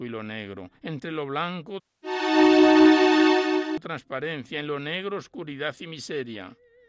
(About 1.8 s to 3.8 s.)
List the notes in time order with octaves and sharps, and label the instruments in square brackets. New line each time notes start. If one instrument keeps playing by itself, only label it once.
[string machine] D#4 F#4 A5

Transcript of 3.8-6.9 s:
transparencia, en lo negro oscuridad y miseria.